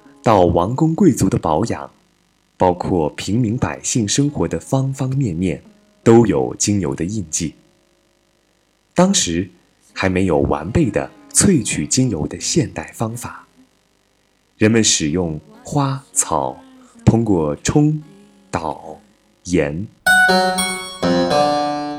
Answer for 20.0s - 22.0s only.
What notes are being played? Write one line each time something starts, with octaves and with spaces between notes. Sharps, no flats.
F#5
F#3
C#6
F2
D3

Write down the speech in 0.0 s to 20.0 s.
到王公贵族的保养，包括平民百姓生活的方方面面，都有精油的印记。当时还没有完备的萃取精油的现代方法，人们使用花草，通过冲、捣、研、